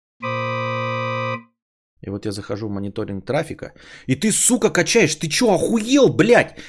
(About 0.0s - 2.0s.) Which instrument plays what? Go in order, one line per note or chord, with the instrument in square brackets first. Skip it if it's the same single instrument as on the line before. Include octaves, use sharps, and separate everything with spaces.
[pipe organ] A#2 C5 B5 D6 D#6